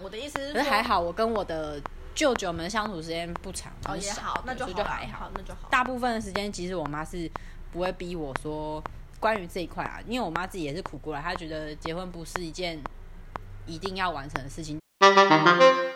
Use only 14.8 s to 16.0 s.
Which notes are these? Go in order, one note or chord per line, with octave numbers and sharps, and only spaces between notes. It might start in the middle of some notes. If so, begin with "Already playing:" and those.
G3
G3
D#3
F3
C4